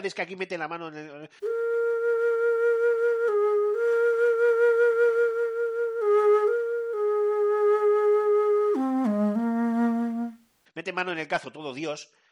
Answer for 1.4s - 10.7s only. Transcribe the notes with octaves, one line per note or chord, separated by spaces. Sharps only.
G#4
A#4
G#4
A#4
G#4
A#4
G#4
C4
G#3
A#3